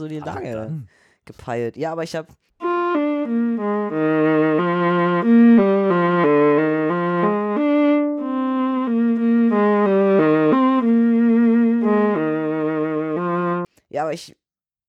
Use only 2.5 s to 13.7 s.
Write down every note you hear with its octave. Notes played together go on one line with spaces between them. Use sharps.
F4
D4
A#3
G#3
D#3
F3
A#3
G3
F3
D3
D#3
F3
G#3
D4
C4
A#3
A#3
G#3
G3
D#3
C4
A#3
G#3
D#3
F3